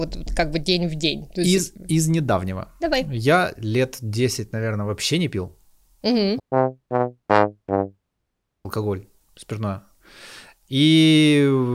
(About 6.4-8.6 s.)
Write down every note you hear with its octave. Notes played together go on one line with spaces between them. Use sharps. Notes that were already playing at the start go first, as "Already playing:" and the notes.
C3
B2
G#2
G2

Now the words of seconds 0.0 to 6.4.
вот как бы день в день. То есть... из, из недавнего. Давай. Я лет 10, наверное, вообще не пил угу.